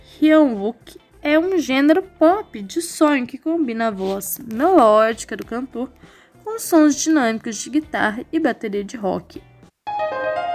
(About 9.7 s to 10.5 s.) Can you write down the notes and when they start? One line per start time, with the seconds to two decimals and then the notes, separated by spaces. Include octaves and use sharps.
9.87 G#5
9.99 D#5
10.12 C5
10.24 D#5
10.36 F5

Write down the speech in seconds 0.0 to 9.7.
Hyun Wook é um gênero pop de sonho que combina a voz melódica do cantor com sons dinâmicos de guitarra e bateria de rock